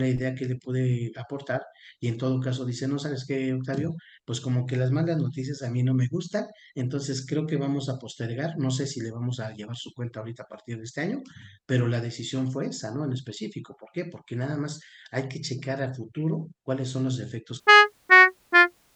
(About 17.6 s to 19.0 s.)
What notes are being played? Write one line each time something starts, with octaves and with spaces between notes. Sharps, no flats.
G#4
F#4
F4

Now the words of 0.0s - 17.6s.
la idea que le pude aportar y en todo caso dice, no sabes qué, Octavio, pues como que las malas noticias a mí no me gustan, entonces creo que vamos a postergar, no sé si le vamos a llevar su cuenta ahorita a partir de este año, pero la decisión fue esa, ¿no? En específico, ¿por qué? Porque nada más hay que checar a futuro cuáles son los efectos